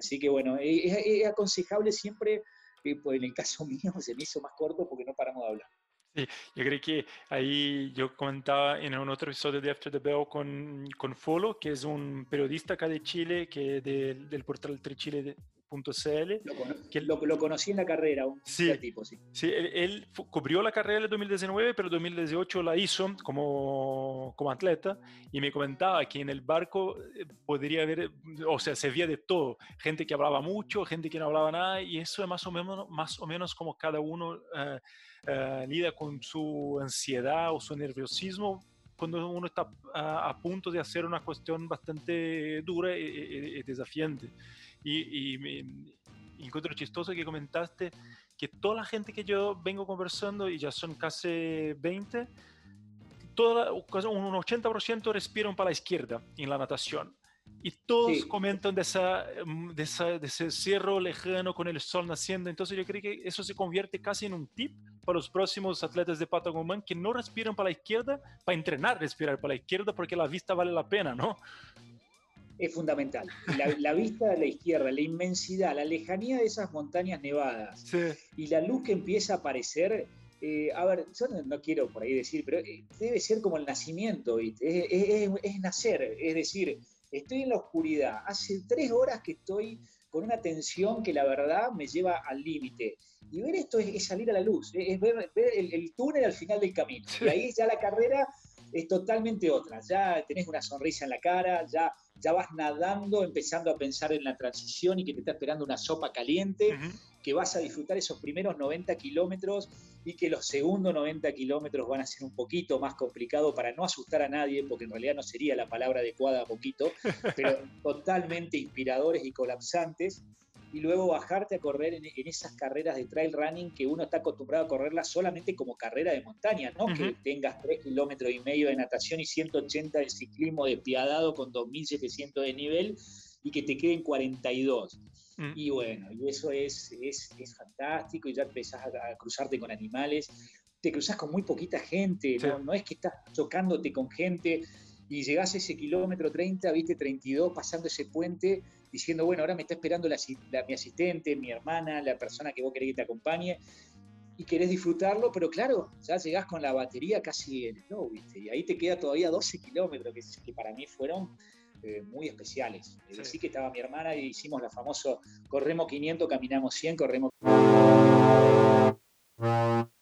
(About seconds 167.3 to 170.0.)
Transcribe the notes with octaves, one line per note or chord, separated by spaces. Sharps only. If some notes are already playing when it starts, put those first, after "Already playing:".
A2 C3
A#2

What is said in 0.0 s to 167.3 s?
Así que bueno, es, aconsejable siempre, eh, pues en el caso mío se me hizo más corto porque no paramos de hablar. Sí, yo creo que ahí yo comentaba en un otro episodio de After the Bell con, con Folo, que es un periodista acá de Chile, que del portal Trichile lo, que lo, lo, conocí en la carrera, un sí, tipo, sí. Sí, él, cubrió la carrera en 2019, pero 2018 la hizo como, como atleta y me comentaba que en el barco eh, podría haber, o sea, se veía de todo, gente que hablaba mucho, gente que no hablaba nada y eso es más o menos, más o menos como cada uno uh, uh, lida con su ansiedad o su nerviosismo cuando uno está a, a, punto de hacer una cuestión bastante dura y, y desafiante. Y, me, encuentro chistoso que comentaste que toda la gente que yo vengo conversando, y ya son casi 20, toda, un 80% respiran para la izquierda en la natación. Y todos comentan de, esa, de, esa, de, ese cerro lejano con el sol naciendo. Entonces yo creo que eso se convierte casi en un tip para los próximos atletas de Patagonia que no respiran para la izquierda, para entrenar respirar para la izquierda porque la vista vale la pena, ¿no? es fundamental. La, vista a la izquierda, la inmensidad, la lejanía de esas montañas nevadas y la luz que empieza a aparecer. Eh, a ver, yo no, quiero por ahí decir, pero eh, debe ser como el nacimiento, Es, es, nacer, es decir, estoy en la oscuridad, hace tres horas que estoy con una tensión que la verdad me lleva al límite. Y ver esto es, salir a la luz, es ver, el, túnel al final del camino. Y ahí ya la carrera es totalmente otra. Ya tenés una sonrisa en la cara, ya, ya vas nadando, empezando a pensar en la transición y que te está esperando una sopa caliente, que vas a disfrutar esos primeros 90 kilómetros y que los segundos 90 kilómetros van a ser un poquito más complicados para no asustar a nadie, porque en realidad no sería la palabra adecuada poquito, pero totalmente inspiradores y colapsantes y luego bajarte a correr en, esas carreras de trail running que uno está acostumbrado a correrlas solamente como carrera de montaña, no que tengas 3 kilómetros y medio de natación y 180 de ciclismo despiadado con 2.700 de nivel y que te queden 42. Mm. Y bueno, y eso es, es, es, fantástico y ya empezás a, cruzarte con animales, te cruzas con muy poquita gente, ¿no? no es que estás chocándote con gente y llegás a ese kilómetro 30, viste 32, pasando ese puente, diciendo, bueno, ahora me está esperando la, mi asistente, mi hermana, la persona que vos querés que te acompañe, y querés disfrutarlo, pero claro, ya llegás con la batería casi en el ¿viste? Y ahí te queda todavía 12 kilómetros, que, que para mí fueron eh, muy especiales. Es decir, que estaba mi hermana y hicimos la famoso corremos 500, caminamos 100, corremos